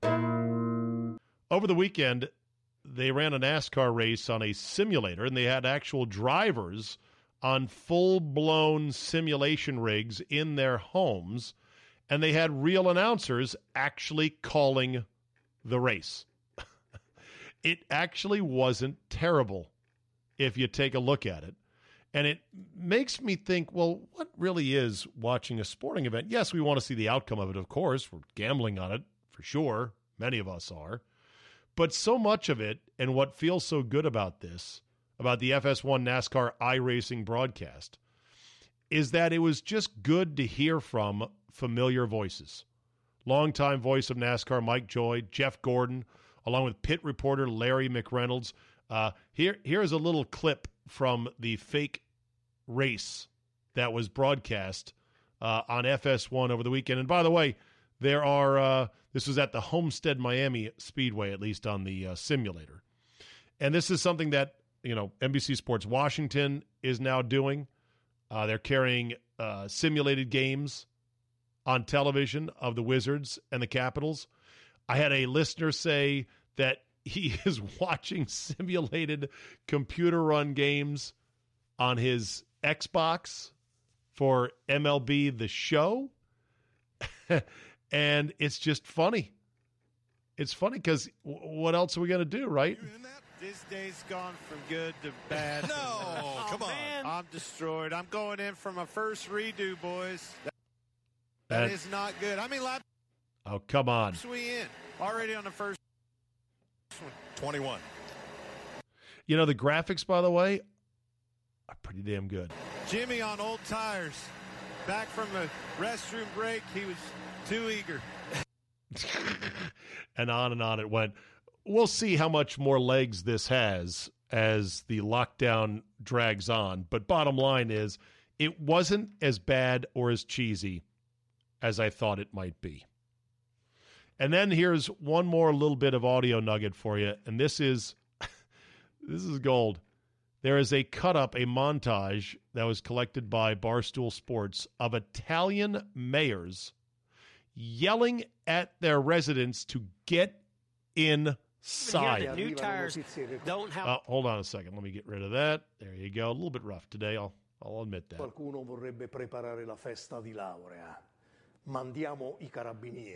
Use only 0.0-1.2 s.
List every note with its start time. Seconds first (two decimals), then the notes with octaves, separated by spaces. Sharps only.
0.03 A#2 E4